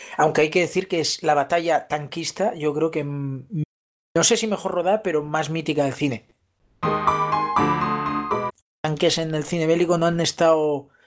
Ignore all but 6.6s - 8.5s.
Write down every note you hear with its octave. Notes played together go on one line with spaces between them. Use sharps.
D#2 D#3 G#3 C6 D#6
B5 D6
G#5 C6
D2 D3 F3 B5 D6
C6 D#6
C6 D#6
B2 G#3 B5 D6